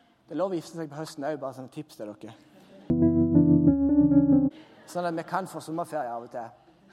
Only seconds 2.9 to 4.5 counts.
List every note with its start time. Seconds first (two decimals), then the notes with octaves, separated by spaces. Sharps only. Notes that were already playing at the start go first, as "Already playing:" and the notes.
Already playing: F#2 C#3 E3 B3 E4
3.02 F#2 E4
3.35 C#3 E3 D4
3.67 D2 C#4
3.89 D4
4.00 C#3 E3
4.11 C#4
4.32 C4